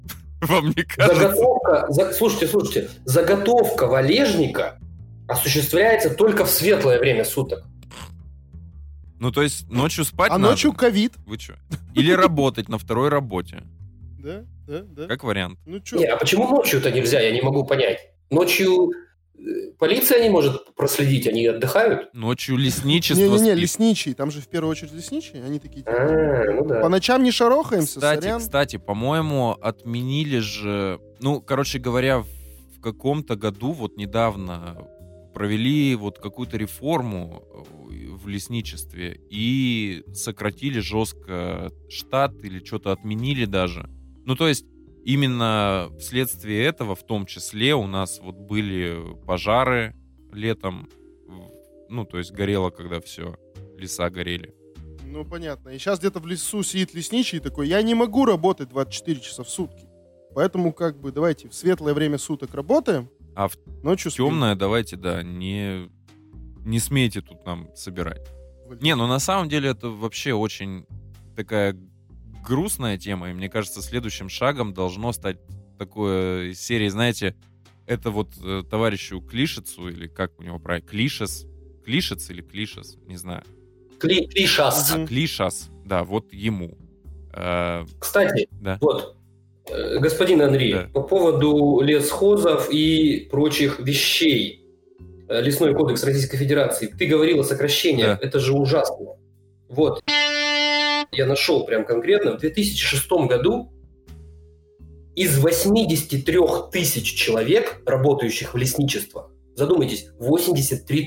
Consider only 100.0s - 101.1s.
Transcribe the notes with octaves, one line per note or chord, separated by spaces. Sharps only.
D4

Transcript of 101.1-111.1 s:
я нашел прям конкретно. В 2006 году из 83 тысяч человек, работающих в лесничествах, задумайтесь, 83